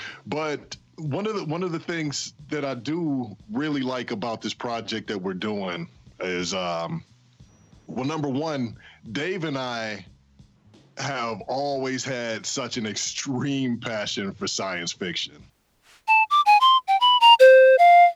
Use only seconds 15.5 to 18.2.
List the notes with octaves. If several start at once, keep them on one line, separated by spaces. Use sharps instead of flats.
A5
D6
G#5
C6
G5
B5
A#5
C5
F5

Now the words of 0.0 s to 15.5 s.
but one of the one of the things that I do really like about this project that we're doing is, um, well, number one, Dave and I have always had such an extreme passion for science fiction.